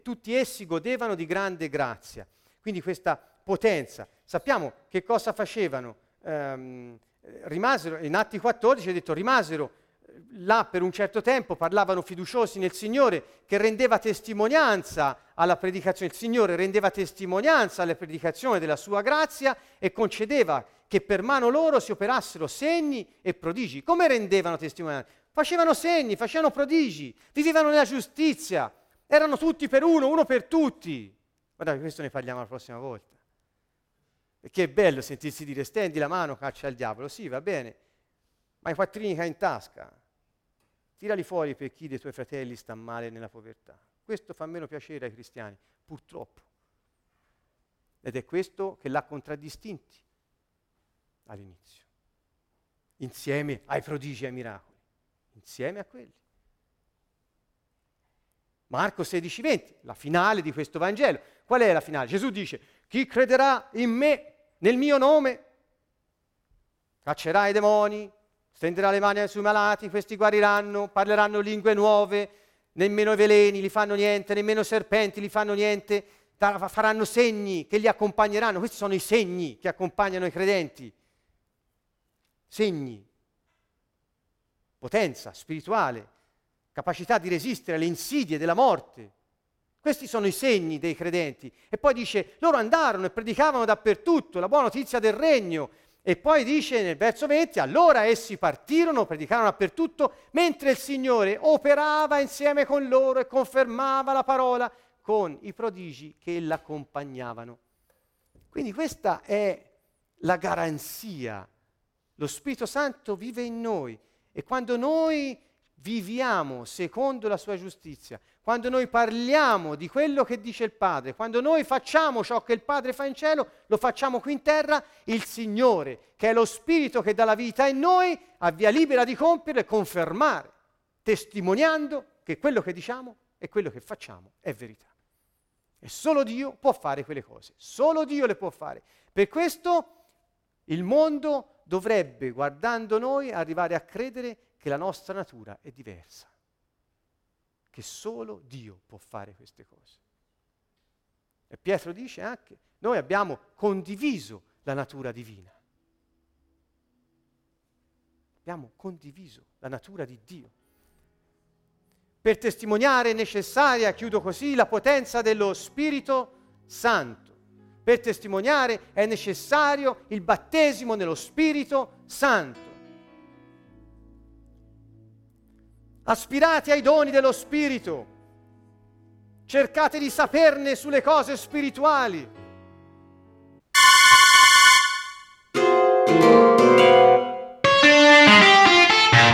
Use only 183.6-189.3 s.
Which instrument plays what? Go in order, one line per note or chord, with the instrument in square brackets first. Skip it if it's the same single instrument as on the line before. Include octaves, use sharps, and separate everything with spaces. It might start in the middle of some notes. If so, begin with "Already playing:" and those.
[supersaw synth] C6 C#6 F#6 A6
[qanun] F4 F#4 G#4 C5
E3 A3 F4 C5
G#3 A#3 G4
B2 C5 D5
F5 F#5 G#5
[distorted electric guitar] C#5
D4
G#3
G4
F4
A4
A#2